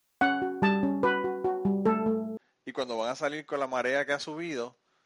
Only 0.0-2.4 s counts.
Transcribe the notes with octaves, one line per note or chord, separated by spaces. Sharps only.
C#4 F#5
F#4
G3 A5
C#4
F#4 B4
F#4
F#4
G3
A3 A4
A3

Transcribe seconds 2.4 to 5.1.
y cuando van a salir con la marea que ha subido,